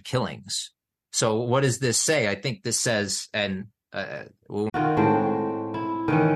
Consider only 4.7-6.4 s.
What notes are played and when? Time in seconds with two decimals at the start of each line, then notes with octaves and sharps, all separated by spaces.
4.74 D#3 F4 F#4
4.97 A2 G#3 C4
5.74 E4
6.08 D#3 E3 C#4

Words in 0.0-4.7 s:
killings. So what does this say? I think this says, and when